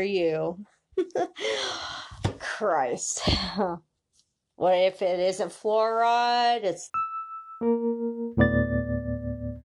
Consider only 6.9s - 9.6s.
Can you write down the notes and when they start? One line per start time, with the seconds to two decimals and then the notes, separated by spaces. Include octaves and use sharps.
6.94 E6
7.61 A#3 A#4
8.37 D2 A2 B3 D5 A6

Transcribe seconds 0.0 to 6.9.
you. Christ. what if it isn't fluoride? It's